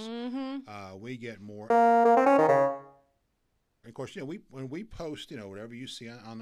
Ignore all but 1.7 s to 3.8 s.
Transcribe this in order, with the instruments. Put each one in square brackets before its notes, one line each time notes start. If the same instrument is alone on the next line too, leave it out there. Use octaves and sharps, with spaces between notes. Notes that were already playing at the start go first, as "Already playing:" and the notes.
Already playing: [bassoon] A#3
A#3
C4
C#4
D#3
C#3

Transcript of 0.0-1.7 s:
Mm-hmm. Uh, we get more.